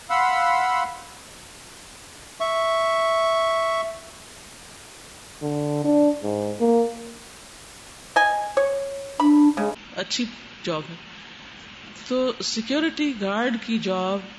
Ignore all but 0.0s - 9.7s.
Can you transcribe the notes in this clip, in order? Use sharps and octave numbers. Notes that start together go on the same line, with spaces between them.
F5 F#5 B5 C6 E6
E5 C#6
D3
D4
G#2
A#3
D#5 G#5
C#5
D4 B5
C#3 G#3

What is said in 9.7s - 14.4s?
اچھی جاب ہے۔ تو سیکورٹی گارڈ کی جاب